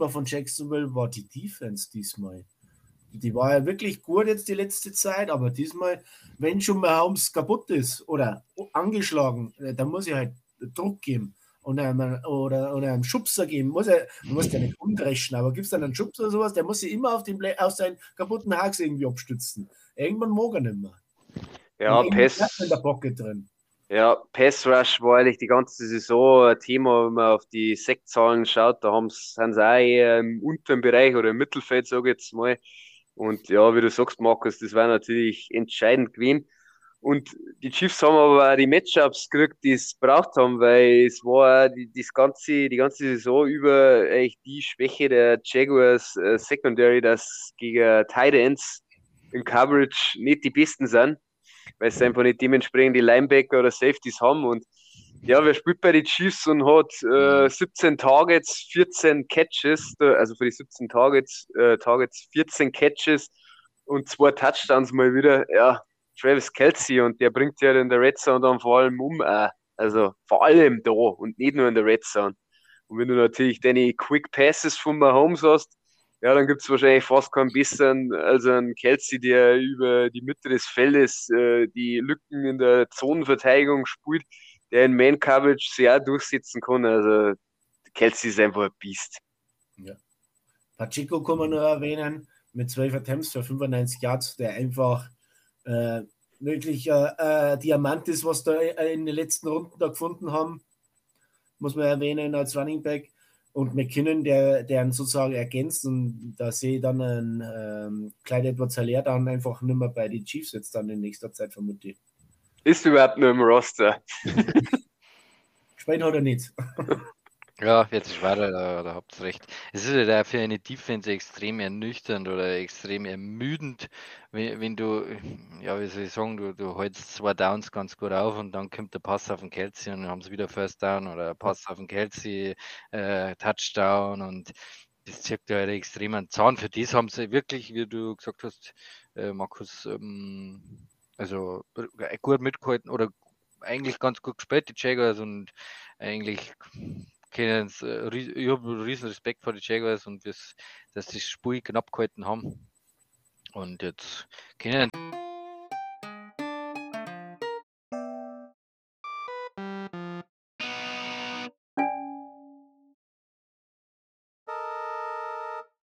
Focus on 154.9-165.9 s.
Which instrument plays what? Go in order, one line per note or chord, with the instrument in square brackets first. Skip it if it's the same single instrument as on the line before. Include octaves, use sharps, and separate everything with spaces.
[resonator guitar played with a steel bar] E3
F4
G5
G#3
D4
G#5
A3
F3
A#4
[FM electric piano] B3 D5 E5 G5
[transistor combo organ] D6
B4
G3
F3
[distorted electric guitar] B3 D#4
[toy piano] C#4 D5 G#5
[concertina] A4 A#4 D#5